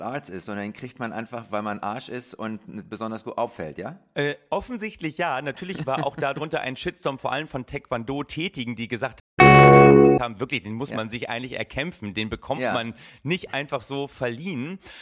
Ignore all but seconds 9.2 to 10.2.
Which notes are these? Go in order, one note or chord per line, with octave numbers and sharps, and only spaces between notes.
C#2 F#4